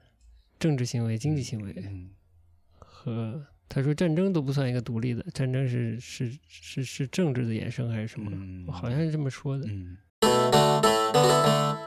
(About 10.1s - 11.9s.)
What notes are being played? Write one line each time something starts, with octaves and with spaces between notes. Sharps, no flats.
B2 A3 E4 A4
D3 A3 D4 F#4
A2 A3 E4 A4
D3 B3
F#4
E4 A4
D3 A3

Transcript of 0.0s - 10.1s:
政治行为、经济行为，和他说战争都不算一个独立的，战争是是是是政治的衍生还是什么？好像是这么说的。